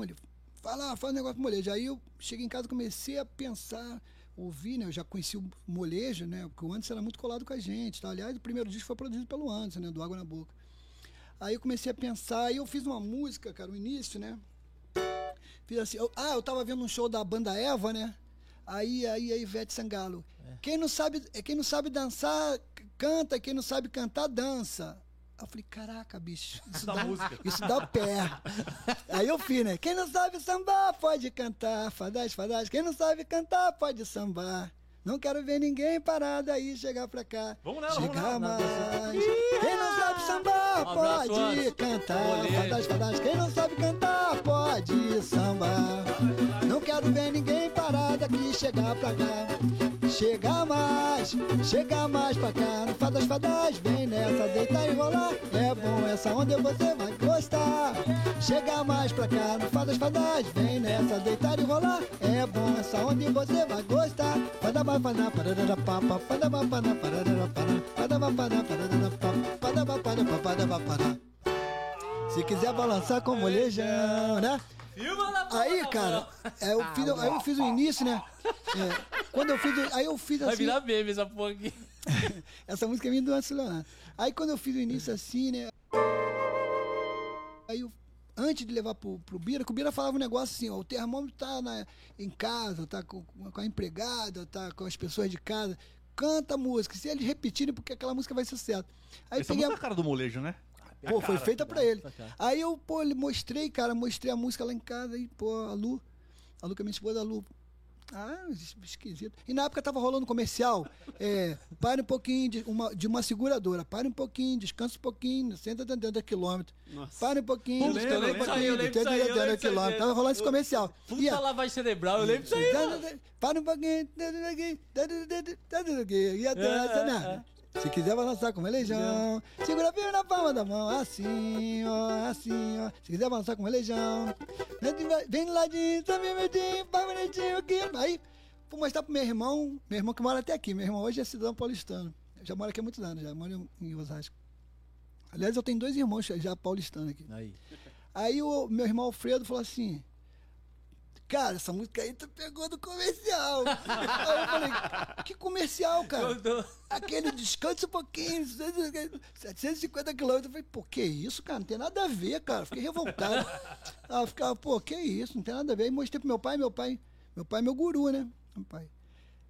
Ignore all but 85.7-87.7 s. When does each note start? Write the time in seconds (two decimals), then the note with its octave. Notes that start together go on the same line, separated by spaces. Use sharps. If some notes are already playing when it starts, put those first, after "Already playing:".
85.93 A#2 G#3 D#4 A4 C5 D5 C6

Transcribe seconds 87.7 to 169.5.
Aí eu, antes de levar pro, pro Bira, que o Bira falava um negócio assim, ó, o termômetro tá na, em casa, tá com, com a empregada, tá com as pessoas de casa, canta a música. Se eles repetirem, porque aquela música vai ser certa. Aí Essa peguei música é a, a cara do molejo, né? Pô, foi feita pra ele. Cara. Aí eu, pô, ele mostrei, cara, mostrei a música lá em casa, aí, pô, a Lu, a Lu que é minha esposa, a Lu. Ah, es- esquisito. E na época tava rolando um comercial. É, pare um pouquinho de uma, de uma seguradora. Pare um pouquinho, descansa um pouquinho, 180 quilômetros. Pare um pouquinho, descansa um pouquinho, disso aí, eu lembro disso aí, eu lembro 180 disso aí. quilômetros. Tava rolando esse comercial. Puta E a- lavagem cerebral, eu lembro disso aí, para um pouquinho. E a dança, né? Se quiser balançar com melejão, segura firme na palma da mão, assim, ó, assim, ó. Se quiser balançar com melejão, vem do ladinho, bem bonitinho, pá bonitinho aqui. Aí, vou mostrar pro meu irmão, meu irmão que mora até aqui. Meu irmão hoje é cidadão paulistano. Já mora aqui há muitos anos, já mora em- em Osasco. Aliás, eu tenho dois irmãos já paulistanos aqui. Aí. Aí o meu irmão Alfredo falou assim: Cara, essa música aí tu pegou do comercial. aí eu falei: Que comercial, cara? Aquele descansa um pouquinho, 750 quilômetros. Eu falei: Pô, que isso, cara? Não tem nada a ver, cara. Fiquei revoltado. Aí eu ficava: Pô, que isso? Não tem nada a ver. Aí mostrei pro meu pai, meu pai, meu pai é meu guru, né? Meu pai: